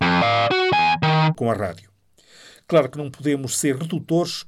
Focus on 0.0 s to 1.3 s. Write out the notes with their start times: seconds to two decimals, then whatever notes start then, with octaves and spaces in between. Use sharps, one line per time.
0.01 F2
0.21 D5 F5
0.51 F#4
0.72 E2 G#5
1.03 D#3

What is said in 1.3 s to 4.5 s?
com a rádio. Claro que não podemos ser redutores